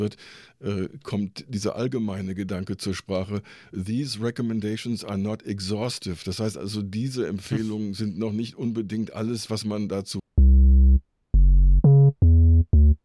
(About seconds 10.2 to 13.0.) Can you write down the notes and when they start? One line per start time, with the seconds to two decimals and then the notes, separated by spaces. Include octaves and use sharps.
10.38 C2
11.34 F#1
11.84 C#3
12.22 E2
12.73 D2